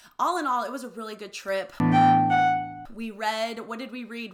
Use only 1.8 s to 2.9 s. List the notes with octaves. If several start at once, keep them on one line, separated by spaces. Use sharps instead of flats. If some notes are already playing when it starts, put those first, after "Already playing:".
Already playing: A2 E3 B3 D4
G5
F#5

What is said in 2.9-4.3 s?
We read what did we read?